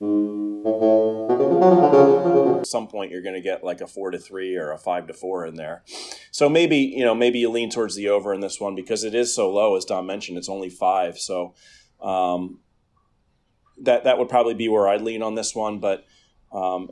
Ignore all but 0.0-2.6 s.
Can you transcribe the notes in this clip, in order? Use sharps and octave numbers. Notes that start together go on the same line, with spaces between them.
G#2
A2
A2
B2
C#3
F3
F#3
F3
D3
C#3
F3
C#3
B2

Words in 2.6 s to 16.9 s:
some point you're going to get like a four to three or a five to four in there. So maybe, you know, maybe you lean towards the over in this one because it is so low, as Dom mentioned, it's only five. So, um, that, that would probably be where I'd lean on this one. But, um,